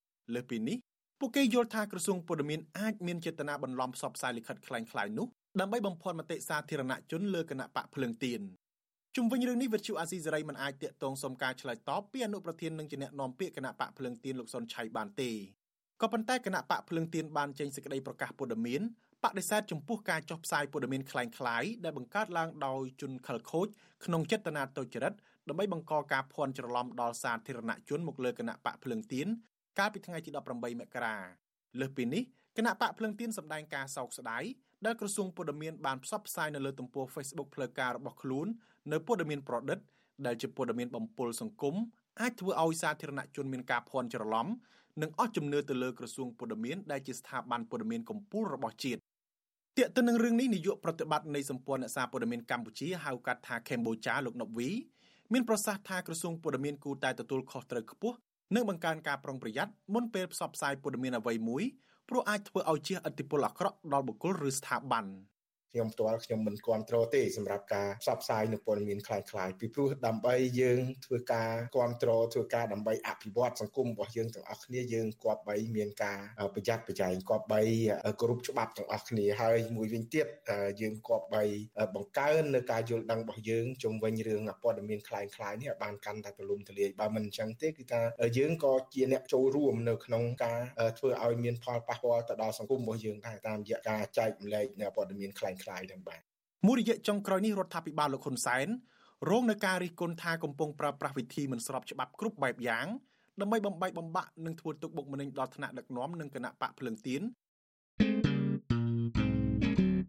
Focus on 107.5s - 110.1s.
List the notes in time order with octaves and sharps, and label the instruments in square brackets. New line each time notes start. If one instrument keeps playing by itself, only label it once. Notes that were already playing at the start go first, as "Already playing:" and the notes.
[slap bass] G#3 A3 C4
C#3 G3 A#3
A#2
B1 G#2 C4
A#1 G#3 A#3 C#4
D1 D2 F#3 C4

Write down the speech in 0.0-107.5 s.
លើសពីនេះពួកគេយល់ថាក្រសួងព័ត៌មានអាចមានចេតនាបន្លំផ្សព្វផ្សាយលិខិតក្លែងក្លាយនោះដើម្បីបំផន់មតិសាធារណជនលើគណៈបកភ្លើងទៀនជុំវិញរឿងនេះវិទ្យុអាស៊ីសេរីមិនអាចតាកតងសុំការឆ្លើយតបពីអនុប្រធាននិងជាអ្នកនាំពាក្យគណៈបកភ្លើងទៀនលោកសុនឆៃបានទេក៏ប៉ុន្តែគណៈបកភ្លើងទៀនបានចេញសេចក្តីប្រកាសព័ត៌មានបដិសេធចំពោះការចុះផ្សាយព័ត៌មានคล้ายៗដែលបង្កើតឡើងដោយជនខិលខូចក្នុងចេតនាទុច្ចរិតដើម្បីបង្កការភ័ន្តច្រឡំដល់សាធារណជនមកលើគណៈបកភ្លឹងទៀន កាលពីថ្ងៃទី18មករា លើសពីនេះគណៈបកភ្លឹងទៀនសម្ដែងការសោកស្ដាយ ដែលក្រសួងព័ត៌មានបានផ្សព្វផ្សាយនៅលើទំព័រ Facebook ផ្លូវការរបស់ខ្លួន នៅព័ត៌មានប្រឌិតដែលជាព័ត៌មានបំពុលសង្គមអាចធ្វើឲ្យសាធារណជនមានការភ័ន្តច្រឡំនិងអស់ជំនឿទៅលើក្រសួងព័ត៌មានដែលជាស្ថាប័នព័ត៌មានកម្ពុជារបស់ជាតិទាក់ទិននឹងរឿងនេះនាយកប្រតិបត្តិនៃសម្ព័ន្ធអ្នកសារព័ត៌មានកម្ពុជាហៅកាត់ថាកម្ពុជាលោកណប់វីមានប្រសាសន៍ថាក្រសួងព័ត៌មានគូតែទទួលខុសត្រូវខ្ពស់និងបង្កើនការប្រុងប្រយ័ត្នមុនពេលផ្សព្វផ្សាយព័ត៌មានអ្វីមួយព្រោះអាចធ្វើឲ្យជះឥទ្ធិពលអាក្រក់ដល់បុគ្គលឬស្ថាប័ន។ខ្ញុំផ្ទាល់ខ្ញុំមិនគ្រប់គ្រងទេសម្រាប់ការផ្សព្វផ្សាយនៅព័ត៌មានคล้ายៗពីព្រោះដើម្បីយើងធ្វើការគ្រប់គ្រងធ្វើការដើម្បីអភិវឌ្ឍសង្គមរបស់យើងទាំងអស់គ្នាយើងគប្បីមានការប្រយ័ត្នប្រយែងគប្បីគ្រប់ច្បាប់ទាំងអស់គ្នាហើយមួយវិញទៀតយើងគប្បីបង្កើននៅការយល់ដឹងរបស់យើងជុំវិញរឿងព័ត៌មានคล้ายៗនេះឲ្យបានកាន់តែទូលំទូលាយបើមិនអញ្ចឹងទេគឺថាយើងក៏ជាអ្នកចូលរួមនៅក្នុងការធ្វើឲ្យមានផលប៉ះពាល់ទៅដល់សង្គមរបស់យើងដែរតាមរយៈការចែកម្លែកព័ត៌មានคล้าย ខ្លាយនឹងបាទមួយរយៈចុងក្រោយនេះរដ្ឋាភិបាលលោកហ៊ុនសែនរងនឹងការរិះគន់ថាកំពុងប្រើប្រាស់វិធីមិនស្របច្បាប់គ្រប់បែបយ៉ាងដើម្បីបំបែកបំបាក់និងធ្វើទុកបុកម្នេញដល់ថ្នាក់ដឹកនាំនិងគណៈបកភ្លឹងទៀន